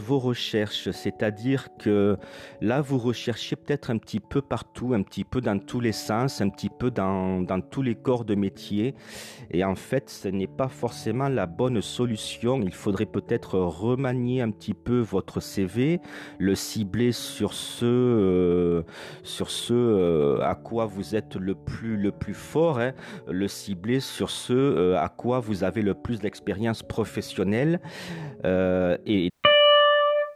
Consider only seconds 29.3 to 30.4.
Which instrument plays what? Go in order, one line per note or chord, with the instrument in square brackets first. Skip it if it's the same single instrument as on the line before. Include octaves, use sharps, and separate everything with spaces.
[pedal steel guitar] D5